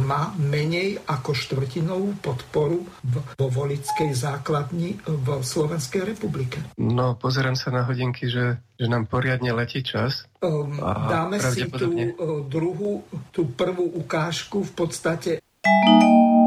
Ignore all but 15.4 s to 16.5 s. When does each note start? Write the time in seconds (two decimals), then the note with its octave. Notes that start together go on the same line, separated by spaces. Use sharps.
15.64 G3 E5 G#5
15.83 A#3 D#4
16.01 A#3 D#5 G5